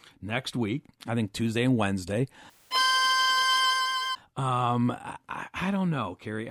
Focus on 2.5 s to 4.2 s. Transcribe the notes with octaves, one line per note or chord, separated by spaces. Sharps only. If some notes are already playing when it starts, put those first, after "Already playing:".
C6 G6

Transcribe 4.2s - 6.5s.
Um, I, I don't know, Carrie.